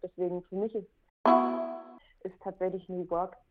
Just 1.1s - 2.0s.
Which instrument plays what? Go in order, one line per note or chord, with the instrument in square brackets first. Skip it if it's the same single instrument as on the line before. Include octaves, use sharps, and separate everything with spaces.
[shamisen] B3 E4 F#4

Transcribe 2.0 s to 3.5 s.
ist tatsächlich New Work